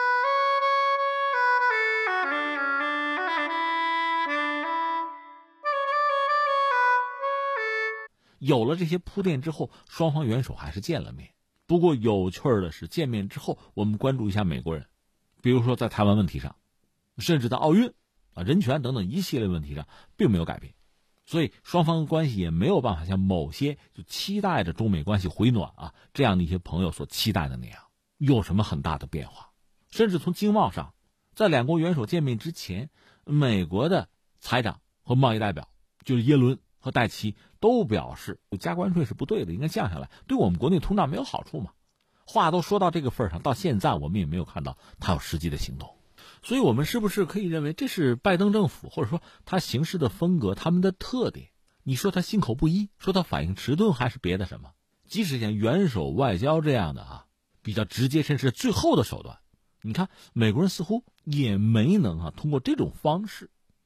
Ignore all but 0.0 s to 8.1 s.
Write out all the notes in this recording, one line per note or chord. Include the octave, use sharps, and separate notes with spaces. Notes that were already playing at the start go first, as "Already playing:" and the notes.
Already playing: B4
C#5
C#5
C#5
B4
B4
A4
F#4
C#4
D4
C#4
D4
F#4
E4
D4
E4
D4
E4
D5
C#5
C#5
D5
C#5
D5
C#5
B4
C#5
A4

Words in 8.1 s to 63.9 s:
有了这些铺垫之后，双方元首还是见了面。不过有趣的是，见面之后，我们关注一下美国人，比如说在台湾问题上，甚至在奥运啊、人权等等一系列问题上，并没有改变。所以双方的关系也没有办法像某些就期待着中美关系回暖啊这样的一些朋友所期待的那样有什么很大的变化，甚至从经贸上，在两国元首见面之前，美国的财长和贸易代表就是耶伦和戴奇都表示加关税是不对的，应该降下来，对我们国内通胀没有好处嘛。话都说到这个份上，到现在我们也没有看到他有实际的行动。所以，我们是不是可以认为这是拜登政府或者说他行事的风格，他们的特点？你说他心口不一，说他反应迟钝，还是别的什么？即使像元首外交这样的啊，比较直接，甚至最后的手段，你看美国人似乎也没能啊通过这种方式，